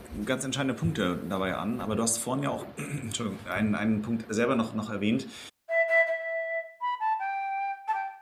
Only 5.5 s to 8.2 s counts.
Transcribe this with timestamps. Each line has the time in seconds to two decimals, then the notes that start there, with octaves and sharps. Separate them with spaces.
5.69 E5
5.88 E5
6.06 E5
6.81 B5
7.00 A5
7.19 G5
7.87 A5
7.94 G5